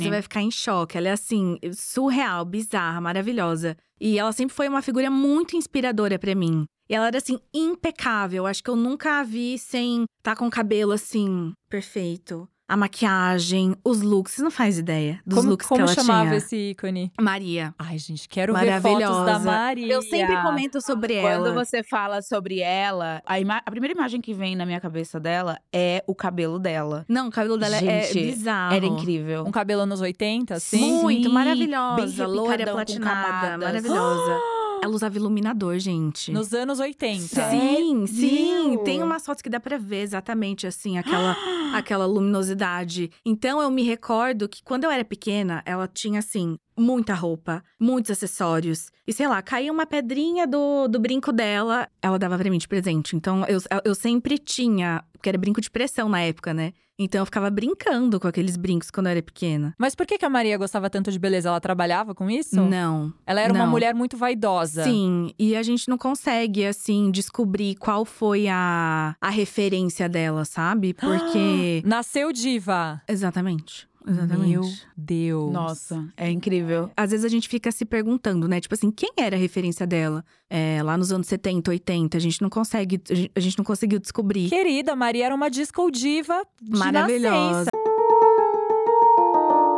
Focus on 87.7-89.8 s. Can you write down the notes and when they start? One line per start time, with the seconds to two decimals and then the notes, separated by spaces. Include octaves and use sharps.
87.73 A4
87.85 A4
87.98 A#4
88.10 A4
88.22 A4
88.38 G#4
88.54 A4
88.70 A4
88.86 A#4
89.02 A4
89.17 F4
89.34 D#4
89.50 D4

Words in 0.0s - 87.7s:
você vai ficar em choque. Ela é assim, surreal, bizarra, maravilhosa. E ela sempre foi uma figura muito inspiradora pra mim. E ela era assim, impecável. Acho que eu nunca a vi sem tá com o cabelo assim, perfeito. A maquiagem, os looks, você não faz ideia dos como looks como que ela chamava tinha. esse ícone? Maria. Ai, gente, quero ver fotos da. Maria. Eu sempre comento sobre Quando ela. você fala sobre ela, a, a primeira imagem que vem na minha cabeça dela é o cabelo dela. Não, o cabelo dela Gente, é bizarro. Era incrível. Um cabelo anos 80, assim? Muito maravilhosa. bem Loira platinada, maravilhosa. Ela usava iluminador, gente. Nos anos 80. Sim, sim. Tem umas fotos que dá pra ver exatamente assim, aquela, aquela luminosidade. Então eu me recordo que quando eu era pequena, ela tinha assim. Muita roupa, muitos acessórios. E sei lá, caía uma pedrinha do, do brinco dela, ela dava pra mim de presente. Então eu, eu sempre tinha, porque era brinco de pressão na época, né? Então eu ficava brincando com aqueles brincos quando eu era pequena. Mas por que, que a Maria gostava tanto de beleza? Ela trabalhava com isso? Não. Ela era uma não. mulher muito vaidosa. Sim, e a gente não consegue, assim, descobrir qual foi a, a referência dela, sabe? Porque. Nasceu diva. Exatamente. Exatamente. Meu Deus. Nossa, é incrível. Às vezes a gente fica se perguntando, né? Tipo assim, quem era a referência dela? É, lá nos anos 70, 80, a gente não consegue, a gente- não conseguiu descobrir. Querida, Maria era uma disco diva de Maravilhosa.